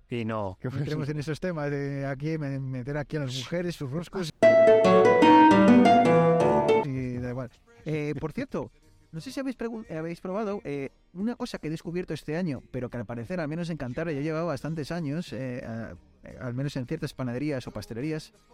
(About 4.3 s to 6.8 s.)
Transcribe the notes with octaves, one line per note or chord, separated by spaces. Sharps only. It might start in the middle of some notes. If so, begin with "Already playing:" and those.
E5
A4
F#3
B4
D#4
G3
B3
F5
E3
D2
A4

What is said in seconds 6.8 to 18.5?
y da igual. Eh, por cierto, no sé si habéis, habéis probado eh, una cosa que he descubierto este año, pero que al parecer, al menos en Cantabria, ya llevaba bastantes años, eh, a- al menos en ciertas panaderías o pastelerías,